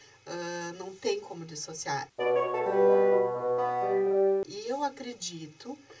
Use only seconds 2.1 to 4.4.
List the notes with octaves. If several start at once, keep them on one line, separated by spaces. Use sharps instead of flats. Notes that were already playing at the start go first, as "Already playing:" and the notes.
B2 D5
C#5
B2
A4
G3
B4
B2
B2
B2
B3
G3
G3